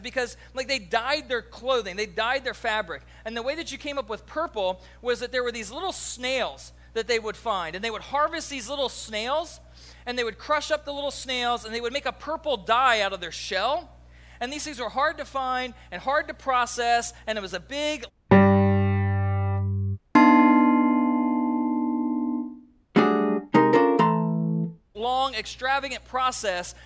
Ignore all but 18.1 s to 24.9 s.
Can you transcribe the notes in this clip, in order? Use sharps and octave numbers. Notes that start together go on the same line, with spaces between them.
G2 G3
B3 D4 D#4 A5 C6 C7
F#3 G3 A3 D4 F#4 G#4
C3 G#3 D#4 A#4
C#4 D4 F4 A4 A#4
E3 A3 A4 A#5 C6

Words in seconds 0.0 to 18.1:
because like they dyed their clothing, they dyed their fabric. And the way that you came up with purple was that there were these little snails that they would find. And they would harvest these little snails and they would crush up the little snails and they would make a purple dye out of their shell And these things were hard to find and hard to process, and it was a big,